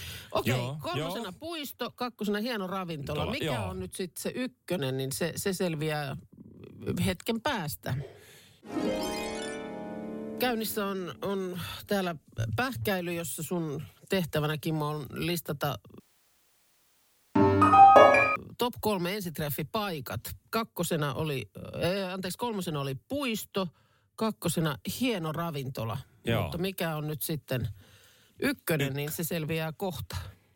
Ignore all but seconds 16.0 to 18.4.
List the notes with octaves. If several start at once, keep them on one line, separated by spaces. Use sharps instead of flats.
G2
D#6
G5
C#5
D7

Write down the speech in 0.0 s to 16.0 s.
Okei, Joo, kolmosena joo. puisto, kakkosena hieno ravintola. Tola, Mikä joo. on nyt sitten se ykkönen, niin se, se selviää hetken päästä. Käynnissä on, on täällä pähkäily, jossa sun tehtävänä, Kimmo, on listata